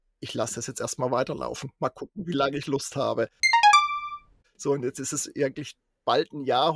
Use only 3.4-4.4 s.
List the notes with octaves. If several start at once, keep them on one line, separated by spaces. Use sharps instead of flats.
C7
A#5
G#5
D6